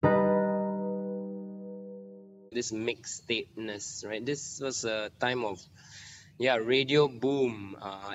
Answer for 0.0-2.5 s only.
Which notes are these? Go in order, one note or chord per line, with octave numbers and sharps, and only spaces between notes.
G3 D#4 B4 A#5 F#6 A6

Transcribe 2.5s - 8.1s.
this mixtapeness, right? This was a time of yeah, radio boom, uh,